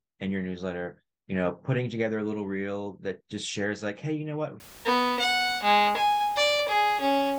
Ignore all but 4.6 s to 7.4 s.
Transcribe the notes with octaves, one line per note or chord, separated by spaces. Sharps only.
B3
F#5
G#3
G#5
D5
G#4
C#4